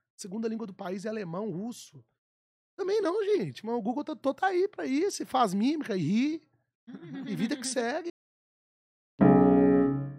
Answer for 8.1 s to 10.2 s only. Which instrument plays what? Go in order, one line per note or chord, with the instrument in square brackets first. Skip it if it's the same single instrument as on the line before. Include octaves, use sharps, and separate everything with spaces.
[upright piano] B1 [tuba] C#3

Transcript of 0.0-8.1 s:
Segunda língua do país é alemão, russo. Também não, gente. Mas o Google tá, tô- tá aí pra isso. E faz mímica e ri. E vida que segue.